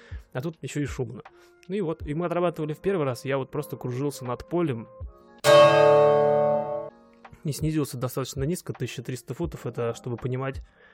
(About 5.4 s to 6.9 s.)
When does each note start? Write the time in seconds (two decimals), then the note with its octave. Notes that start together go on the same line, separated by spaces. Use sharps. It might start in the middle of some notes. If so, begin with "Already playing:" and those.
5.44 A2 D3 A4 D#5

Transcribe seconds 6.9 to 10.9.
и снизился достаточно низко, 1300 футов, это чтобы понимать,